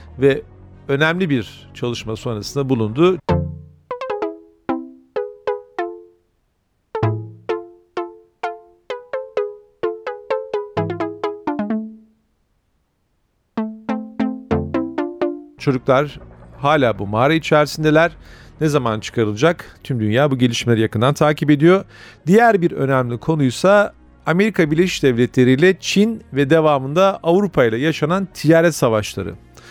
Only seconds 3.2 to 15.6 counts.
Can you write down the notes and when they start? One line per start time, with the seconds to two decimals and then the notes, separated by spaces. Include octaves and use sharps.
3.29 F2 D3 F3 A4 C5
3.91 B4
4.01 C5
4.10 G#4 B4
4.22 E4 G#4
4.69 C4 E4
5.16 G#4 B4
5.47 G#4 B4
5.79 F4 A4
6.95 A4
7.03 A2 F3 E4 G#4
7.49 F4 A4
7.97 F4 A4
8.43 F4 A4
8.90 G#4 B4
9.13 A4 C5
9.37 G#4 B4
9.83 F4 A4
10.07 G#4 B4
10.30 A4 C5
10.54 G#4 B4
10.77 G#2 E3 E4 G#4
10.90 F4
11.00 E4 G#4
11.24 E4 G#4
11.47 D4 F4
11.59 G#3
11.70 A3
13.57 A3
13.89 A3 C4
14.20 A3 C4
14.51 F2 D3 F3 A3 C4
14.74 C4 E4
14.98 D4 F4
15.21 D4 F4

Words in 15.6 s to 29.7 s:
Çocuklar hala bu mağara içerisindeler. Ne zaman çıkarılacak? Tüm dünya bu gelişmeleri yakından takip ediyor. Diğer bir önemli konuysa Amerika Birleşik Devletleri ile Çin ve devamında Avrupa ile yaşanan ticaret savaşları.